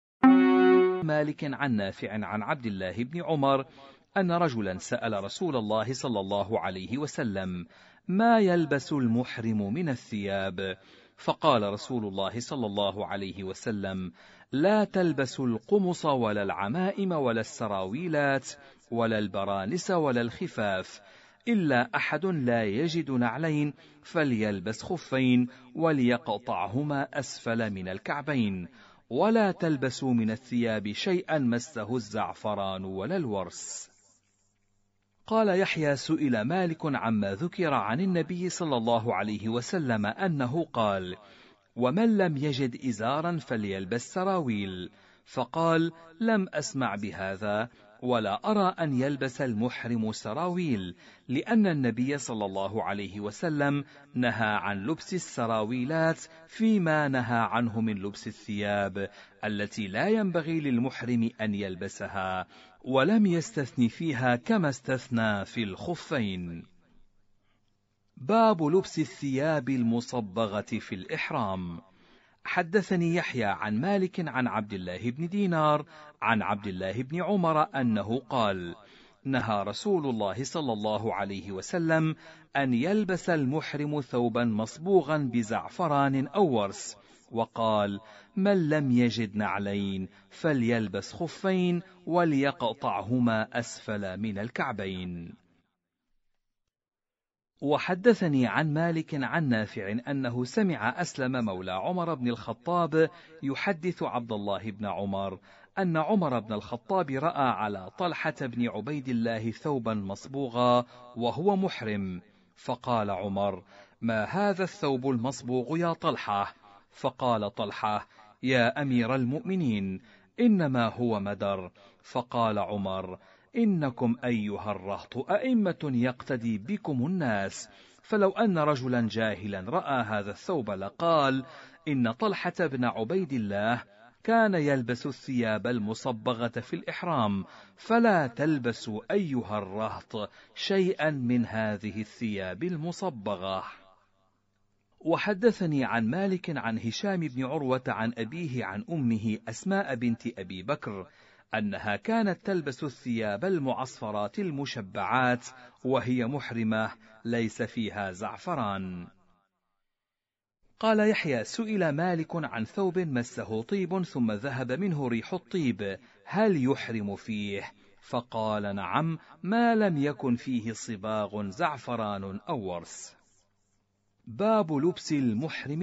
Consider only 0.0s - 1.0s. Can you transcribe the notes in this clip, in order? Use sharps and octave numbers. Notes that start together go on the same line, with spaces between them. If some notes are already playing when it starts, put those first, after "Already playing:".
F#3 C4 F#4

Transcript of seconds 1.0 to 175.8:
مالك عن نافع عن عبد الله بن عمر أن رجلا سأل رسول الله صلى الله عليه وسلم: ما يلبس المحرم من الثياب؟ فقال رسول الله صلى الله عليه وسلم: لا تلبسوا القمص ولا العمائم ولا السراويلات ولا البرانس ولا الخفاف إلا أحد لا يجد نعلين فليلبس خفين وليقطعهما أسفل من الكعبين. ولا تلبسوا من الثياب شيئا مسه الزعفران ولا الورس. قال يحيى سئل مالك عما ذكر عن النبي صلى الله عليه وسلم أنه قال ومن لم يجد إزارا فليلبس سراويل فقال لم أسمع بهذا ولا أرى أن يلبس المحرم سراويل لأن النبي صلى الله عليه وسلم نهى عن لبس السراويلات فيما نهى عنه من لبس الثياب التي لا ينبغي للمحرم أن يلبسها ولم يستثن فيها كما استثنى في الخفين. باب لبس الثياب المصبغة في الإحرام. حدثني يحيى عن مالك عن عبد الله بن دينار عن عبد الله بن عمر أنه قال نهى رسول الله صلى الله عليه وسلم أن يلبس المحرم ثوبا مصبوغا بزعفران أو ورس وقال من لم يجد نعلين فليلبس خفين وليقطعهما أسفل من الكعبين. وحدثني عن مالك عن نافع أنه سمع أسلم مولى عمر بن الخطاب يحدث عبد الله بن عمر أن عمر بن الخطاب رأى على طلحة بن عبيد الله ثوبا مصبوغا وهو محرم. فقال عمر ما هذا الثوب المصبوغ يا طلحة؟ فقال طلحة يا أمير المؤمنين إنما هو مدر. فقال عمر إنكم أيها الرهط أئمة يقتدي بكم الناس. فلو أن رجلا جاهلا رأى هذا الثوب لقال إن طلحة بن عبيد الله كان يلبس الثياب المصبغة في الإحرام. فلا تلبسوا أيها الرهط شيئا من هذه الثياب المصبغة. وحدثني عن مالك عن هشام بن عروة عن أبيه عن أمه أسماء بنت أبي بكر. أنها كانت تلبس الثياب المعصفرات المشبعات وهي محرمة ليس فيها زعفران. قال يحيى سئل مالك عن ثوب مسه طيب ثم ذهب منه ريح الطيب هل يحرم فيه؟ فقال نعم ما لم يكن فيه صباغ زعفران أو ورس. باب لبس المحرم